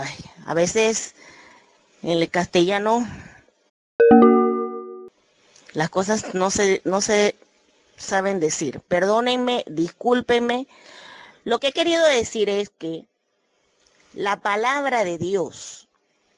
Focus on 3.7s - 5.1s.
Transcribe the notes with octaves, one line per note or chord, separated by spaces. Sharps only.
A#4
A#3
F#4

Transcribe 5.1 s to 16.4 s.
las cosas no se no se saben decir. Perdónenme, discúlpenme. Lo que he querido decir es que la palabra de Dios